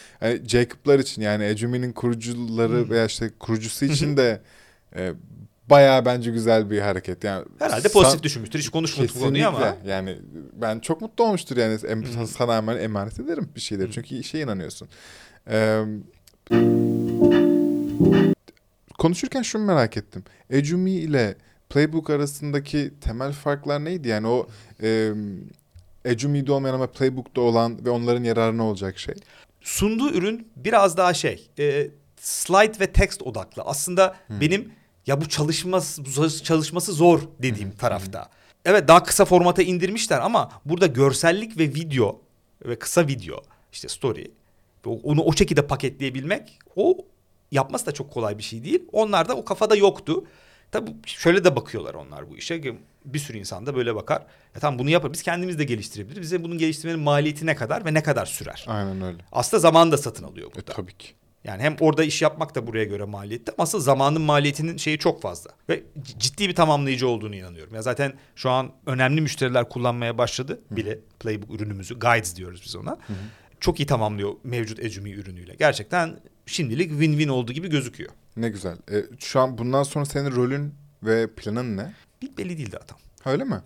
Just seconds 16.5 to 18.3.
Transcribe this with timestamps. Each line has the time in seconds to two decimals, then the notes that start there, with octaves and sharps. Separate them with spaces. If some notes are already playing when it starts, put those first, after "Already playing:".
Already playing: A#2 F#3 A#3 D4 F4
17.19 F3 A3 D4 F4
18.00 E3 G3 B3 D4 F#4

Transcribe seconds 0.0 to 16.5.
Yani Jacob'lar için yani Ecumi'nin kurucuları veya işte kurucusu için de e, bayağı bence güzel bir hareket. Yani Herhalde pozitif düşünmüştür. Hiç konuşmadık bu konuyu ama. Yani ben çok mutlu olmuştur yani em- sana hemen emanet ederim bir şeyleri çünkü işe inanıyorsun. Ee,